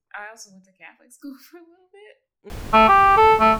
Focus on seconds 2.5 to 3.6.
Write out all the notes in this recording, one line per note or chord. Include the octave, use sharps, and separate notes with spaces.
A3
G4
A4
A3